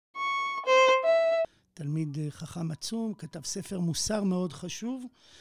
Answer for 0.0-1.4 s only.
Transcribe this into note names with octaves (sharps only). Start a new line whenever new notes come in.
C#6
C5
E5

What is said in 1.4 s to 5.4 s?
תלמיד אה, חכם עצום, כתב ספר מוסר מאוד חשוב.